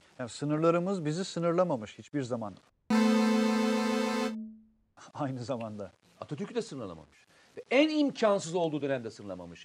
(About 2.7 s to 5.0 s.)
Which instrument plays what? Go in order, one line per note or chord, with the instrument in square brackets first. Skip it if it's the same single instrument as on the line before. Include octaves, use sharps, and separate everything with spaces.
[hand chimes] A3 [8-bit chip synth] B3 A4 C5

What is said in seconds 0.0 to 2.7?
Yani sınırlarımız bizi sınırlamamış hiçbir zaman